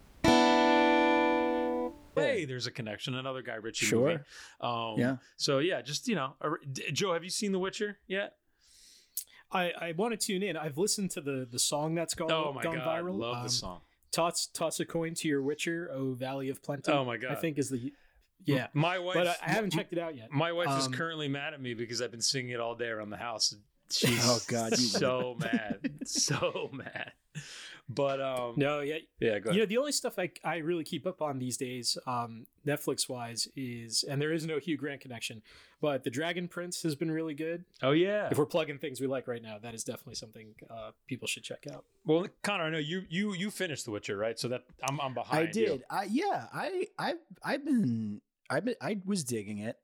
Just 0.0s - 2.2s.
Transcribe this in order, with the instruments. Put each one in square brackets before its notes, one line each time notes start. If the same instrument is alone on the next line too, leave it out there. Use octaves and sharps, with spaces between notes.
[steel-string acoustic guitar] B3 E4 [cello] D4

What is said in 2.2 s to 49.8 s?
way, there's a connection. Another Guy Ritchie sure. movie. Um, yeah. So yeah, just you know, Joe, have you seen The Witcher yet? I, I want to tune in. I've listened to the the song that's gone, oh my gone God, viral. Love um, the song. Toss toss a coin to your Witcher, oh Valley of Plenty. Oh my God! I think is the yeah, my wife. But I haven't checked it out yet. My wife um, is currently mad at me because I've been singing it all day around the house. She's oh God, so mad, so mad. But um, no, yeah, yeah. Go. You know, the only stuff I I really keep up on these days, um, Netflix wise, is and there is no Hugh Grant connection, but the Dragon Prince has been really good. Oh yeah. If we're plugging things we like right now, that is definitely something uh, people should check out. Well, Conor, I know you you you finished The Witcher, right? So that I'm I'm behind. I did. You. I yeah. I I I've been I I was digging it.